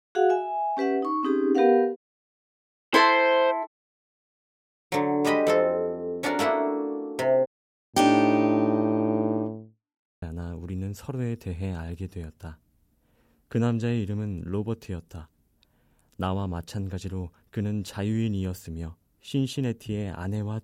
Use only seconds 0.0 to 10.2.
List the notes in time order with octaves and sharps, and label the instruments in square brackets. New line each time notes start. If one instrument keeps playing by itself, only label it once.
[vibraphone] F#4 G#4 F5 F#5
E5 G#5
C#4 G4 B4 E5 F#5
D#4 C#6
C4 C#4 D#4 G4 G#4
B3 G4 A#4 B4 F5 F#5
[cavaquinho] E4 A4 C6 [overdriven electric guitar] C5
[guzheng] D3 F#3
G3 G#3 G4 D#5 B5
F2 C4 A4
C#4 D4 F#4 A#4 D5
A3 A#3 D4 E4 F#5
C3
[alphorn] A2 [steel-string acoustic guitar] D4 D#4 G4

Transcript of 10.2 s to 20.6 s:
않아 우리는 서로에 대해 알게 되었다. 그 남자의 이름은 로버트였다. 나와 마찬가지로 그는 자유인이었으며 신시네티에 아내와